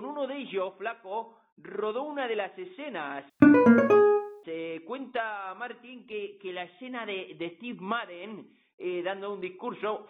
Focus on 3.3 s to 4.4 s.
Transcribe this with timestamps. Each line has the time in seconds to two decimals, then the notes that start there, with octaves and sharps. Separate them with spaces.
3.42 D4
3.54 B4
3.66 A#3
3.78 C#5
3.90 G#4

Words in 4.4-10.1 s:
Eh, cuenta Martín que, que la escena de, de Steve Madden eh, dando un discurso